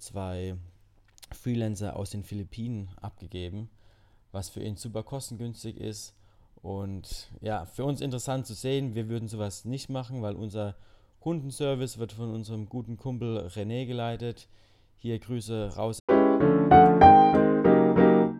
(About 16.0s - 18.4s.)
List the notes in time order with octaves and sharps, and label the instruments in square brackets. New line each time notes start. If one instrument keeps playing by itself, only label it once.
[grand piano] G#3 C#4 E4 G4 B4
D3 F3 A3 C#4
[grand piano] D3 F3 A3 C#4 [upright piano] F#5
[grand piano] D#3 G#3 C4 D#4 [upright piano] G5
[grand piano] D#3 G#3 C4 D#4
C#3 F#3 A#3 D#4 G4
C#3 F#3 A#3 D#4 G4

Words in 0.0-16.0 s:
zwei Freelancer aus den Philippinen abgegeben, was für ihn super kostengünstig ist. Und ja, für uns interessant zu sehen, wir würden sowas nicht machen, weil unser Kundenservice wird von unserem guten Kumpel René geleitet. Hier Grüße raus